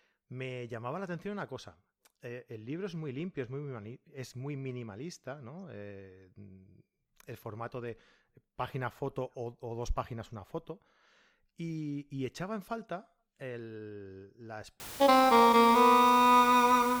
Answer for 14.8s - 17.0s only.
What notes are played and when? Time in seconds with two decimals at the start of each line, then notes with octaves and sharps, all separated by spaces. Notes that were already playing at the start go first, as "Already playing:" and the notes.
15.00 C#4
15.08 C4
15.31 A#3
15.53 A#3
15.75 B3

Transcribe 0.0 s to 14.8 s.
me llamaba la atención una cosa. Eh, el libro es muy limpio, es muy, es muy minimalista, ¿no? Eh, el formato de página foto o, dos páginas una foto. Y, echaba en falta el, la